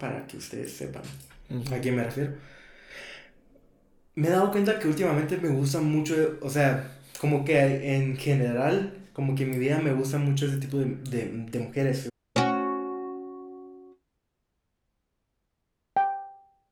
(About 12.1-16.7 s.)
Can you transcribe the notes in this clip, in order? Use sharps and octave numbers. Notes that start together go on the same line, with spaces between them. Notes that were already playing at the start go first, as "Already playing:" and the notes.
C#4 F#4
G5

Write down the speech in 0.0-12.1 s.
Para que ustedes sepan a quién me refiero. Me he dado cuenta que últimamente me gusta mucho, o sea, como que en general, como que en mi vida me gusta mucho ese tipo de, de, de mujeres, se